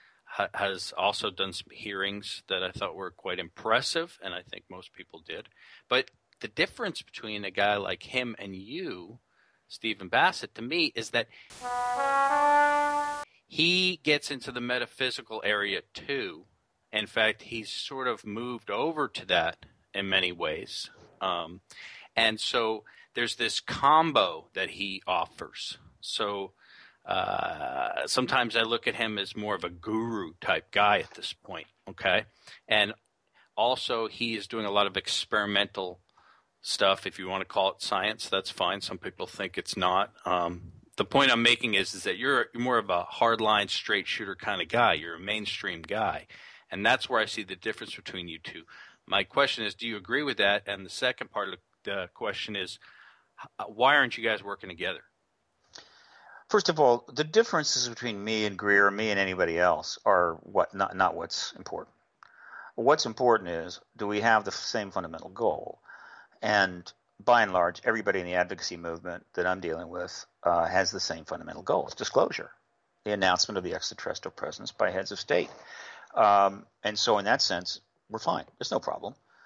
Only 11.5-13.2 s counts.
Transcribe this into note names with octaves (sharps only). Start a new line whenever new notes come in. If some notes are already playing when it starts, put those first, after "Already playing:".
B3
C#4
D4